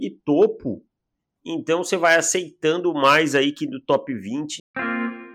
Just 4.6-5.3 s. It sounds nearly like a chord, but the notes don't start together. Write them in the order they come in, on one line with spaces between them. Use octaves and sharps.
C4 F4 A#3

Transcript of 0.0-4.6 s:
de topo, então você vai aceitando mais aí que do top 20